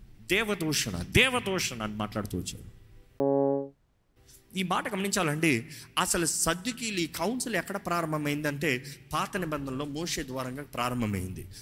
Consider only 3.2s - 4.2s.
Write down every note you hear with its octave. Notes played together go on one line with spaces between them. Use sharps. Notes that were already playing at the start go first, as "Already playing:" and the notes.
Already playing: C#3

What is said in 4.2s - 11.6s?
ఈ మాట గమనించాలండి అసలు సద్దుకీలు కౌన్సిల్ ఎక్కడ ప్రారంభమైందంటే పాత నిబంధనలో మోషే ద్వారంగా ప్రారంభమైంది.